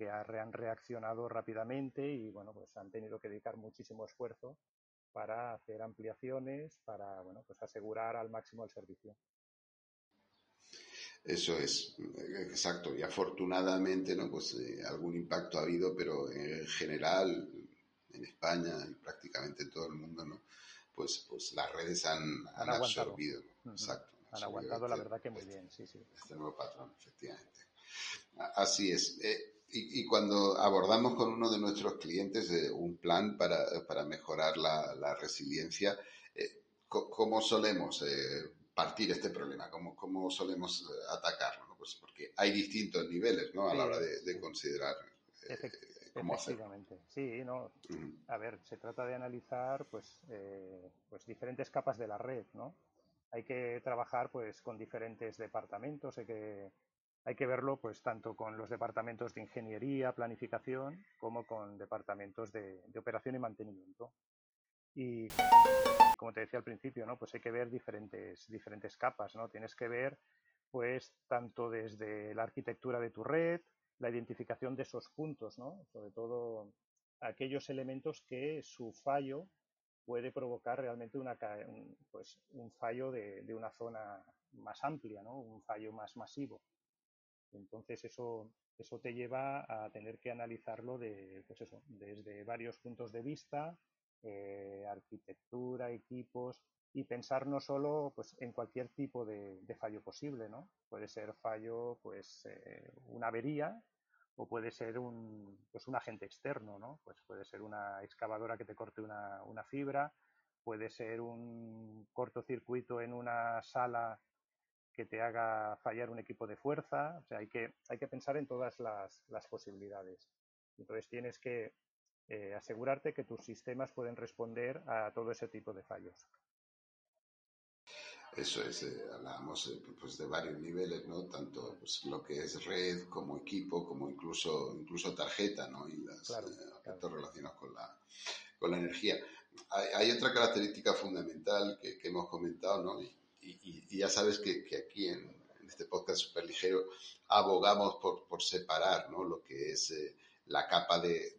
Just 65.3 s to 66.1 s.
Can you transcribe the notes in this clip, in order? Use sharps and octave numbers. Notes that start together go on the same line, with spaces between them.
F#5
A#5
C5
C#5
A5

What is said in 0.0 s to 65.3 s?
han reaccionado rápidamente y bueno, pues han tenido que dedicar muchísimo esfuerzo para hacer ampliaciones, para bueno, pues asegurar al máximo el servicio. Eso es, exacto. Y afortunadamente, ¿no? Pues eh, algún impacto ha habido, pero en general, en España y prácticamente en todo el mundo, ¿no? Pues, pues las redes han, absorbido. Exacto. Han, aguantado, la verdad que muy bien, sí, sí. Este nuevo patrón, efectivamente. Así es. Eh, y, cuando abordamos con uno de nuestros clientes eh, un plan para, para mejorar la, la resiliencia, ¿cómo solemos partir este problema? ¿Cómo, cómo solemos eh, atacarlo? Pues porque hay distintos niveles ¿no? a la hora de, considerar eh, cómo Efectivamente. Sí, no. A ver, se trata de analizar pues, eh, pues diferentes capas de la red, ¿no? Hay que trabajar pues con diferentes departamentos, hay que, hay que verlo pues tanto con los departamentos de ingeniería, planificación, como con departamentos de operación y mantenimiento. Y